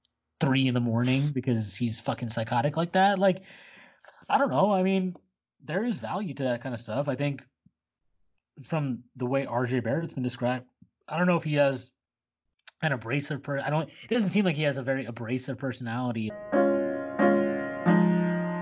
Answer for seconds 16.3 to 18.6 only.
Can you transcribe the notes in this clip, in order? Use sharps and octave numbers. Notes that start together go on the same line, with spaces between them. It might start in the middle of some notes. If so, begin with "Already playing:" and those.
Already playing: G#3
G#3 C#4 F4
G#3 C#4 F4
F3 G#3 D#4